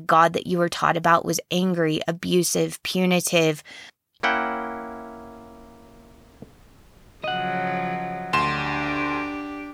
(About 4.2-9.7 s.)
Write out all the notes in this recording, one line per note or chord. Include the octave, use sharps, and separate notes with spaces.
A#3 C#4 E4 F#5 G5
C#3 F3 F#3 D#5 F#5
D2 D4 G4 C6 E7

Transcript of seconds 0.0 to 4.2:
God that you were taught about was angry, abusive, punitive,